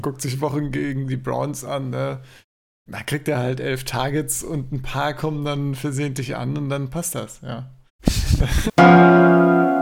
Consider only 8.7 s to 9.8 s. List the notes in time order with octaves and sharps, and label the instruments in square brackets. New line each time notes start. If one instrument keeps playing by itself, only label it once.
[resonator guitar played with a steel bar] F3 [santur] B3 E5 F5 [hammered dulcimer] C#4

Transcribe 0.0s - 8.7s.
guckt sich Wochen gegen die Browns an. Ne? da kriegt er halt elf Targets und ein paar kommen dann versehentlich an und dann passt das, ja.